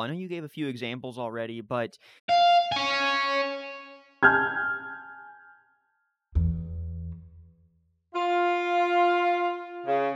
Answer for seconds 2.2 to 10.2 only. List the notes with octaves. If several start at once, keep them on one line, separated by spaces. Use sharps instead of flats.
F5
C#5 G#5
G#5 A5 F6 G6 G#6
E2
F4
C#3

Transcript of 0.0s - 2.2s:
I know you gave a few examples already, but